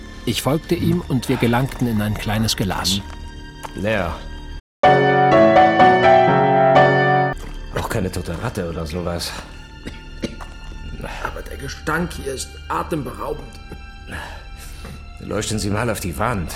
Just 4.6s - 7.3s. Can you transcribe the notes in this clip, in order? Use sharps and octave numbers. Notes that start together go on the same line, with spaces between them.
C#3 F#3 D5 F#5
A2 E3 C#5 E5
D5 F#5
B2 F#3 D5 F#5
E5 G5
C#3 F#3
C#3 F#3 D5 F#5